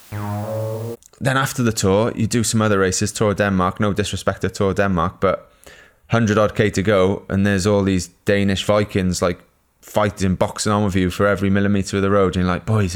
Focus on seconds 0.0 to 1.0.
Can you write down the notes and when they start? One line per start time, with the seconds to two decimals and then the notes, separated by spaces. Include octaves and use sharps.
0.12 G#2
0.43 A2
0.73 A#2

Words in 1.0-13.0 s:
then after the tour you do some other races tour denmark no disrespect to tour denmark but hundred odd k to go, and there's all these Danish Vikings like fighting, boxing on with you for every millimeter of the road, and you're like, boys,